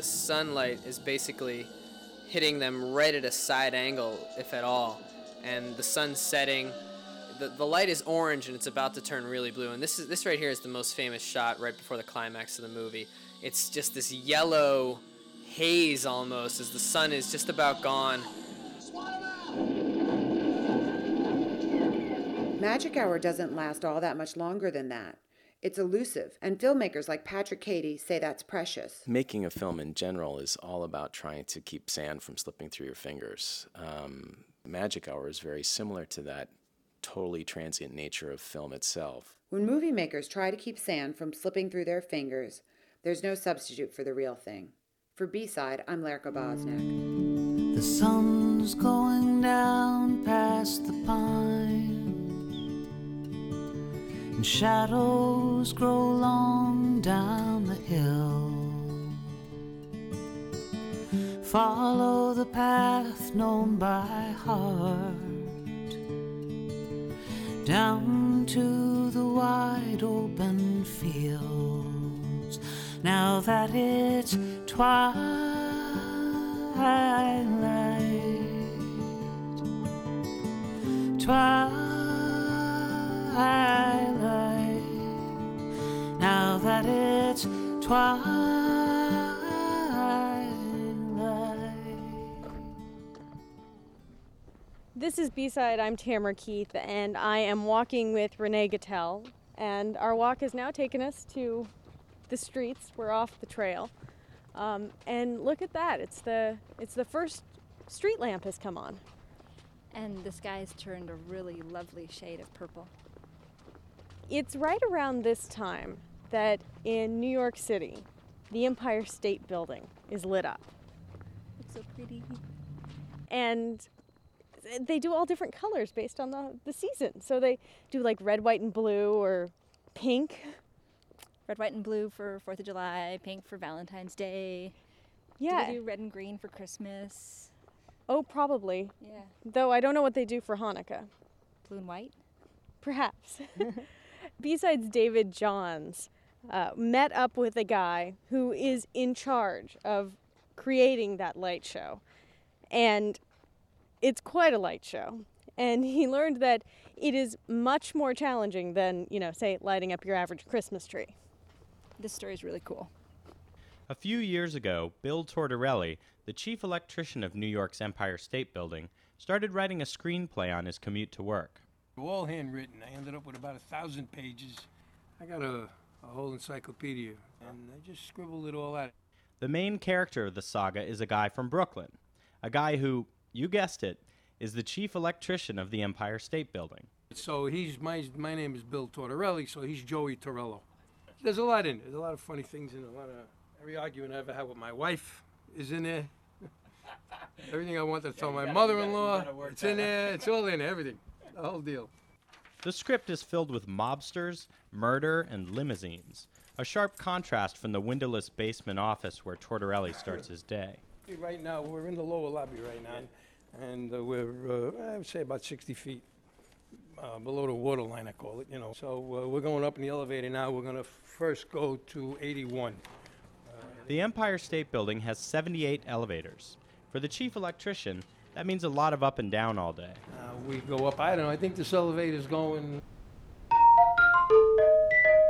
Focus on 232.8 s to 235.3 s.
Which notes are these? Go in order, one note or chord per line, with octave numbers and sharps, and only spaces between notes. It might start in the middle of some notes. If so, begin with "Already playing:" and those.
A#5
F5
F6
C6
A4
D#5
B6
D#5